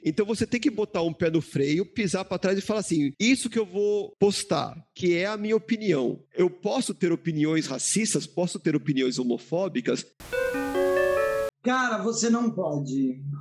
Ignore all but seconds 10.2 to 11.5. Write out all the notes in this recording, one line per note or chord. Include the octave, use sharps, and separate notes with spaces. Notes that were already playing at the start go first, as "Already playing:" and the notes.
B4 C5
C#4
F#4 C#5
D5
A4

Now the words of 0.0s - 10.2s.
Então você tem que botar um pé no freio, pisar para trás e falar assim: "Isso que eu vou postar, que é a minha opinião. Eu posso ter opiniões racistas, posso ter opiniões homofóbicas,